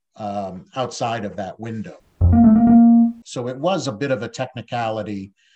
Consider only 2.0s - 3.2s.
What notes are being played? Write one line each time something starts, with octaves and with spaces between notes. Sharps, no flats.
F2
A#3
A3
A#3
A#3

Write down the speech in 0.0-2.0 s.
um, outside of that window.